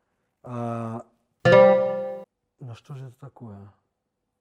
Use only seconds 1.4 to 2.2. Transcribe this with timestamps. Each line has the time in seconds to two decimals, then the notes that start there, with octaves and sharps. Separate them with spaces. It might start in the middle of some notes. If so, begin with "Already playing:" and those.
1.45 F3
1.52 G3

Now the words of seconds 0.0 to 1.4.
А,